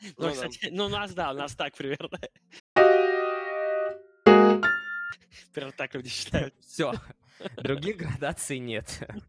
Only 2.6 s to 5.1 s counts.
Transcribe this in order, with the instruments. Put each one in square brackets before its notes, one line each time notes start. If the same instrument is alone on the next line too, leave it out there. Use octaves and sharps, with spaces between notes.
[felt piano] F#4 G4 D#5 F5
G#3 A#3 F#4 G#4
F6 A6